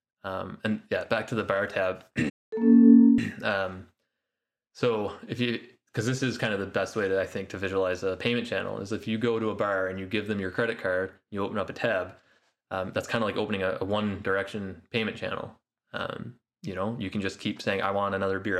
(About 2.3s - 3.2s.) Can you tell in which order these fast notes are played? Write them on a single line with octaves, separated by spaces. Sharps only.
A4 A#3 C#4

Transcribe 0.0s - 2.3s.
Um, and yeah, back to the bar tab.